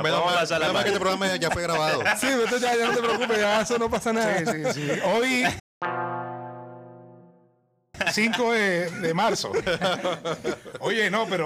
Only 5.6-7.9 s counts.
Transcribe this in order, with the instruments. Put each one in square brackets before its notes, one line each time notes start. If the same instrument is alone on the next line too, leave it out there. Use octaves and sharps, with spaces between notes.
[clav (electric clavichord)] B2 F3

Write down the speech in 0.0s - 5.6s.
Menos Podemos pasar la mal que este página. programa ya fue grabado. Sí, entonces ya, ya no te preocupes, ya eso no pasa nada. Sí, sí, sí. Hoy,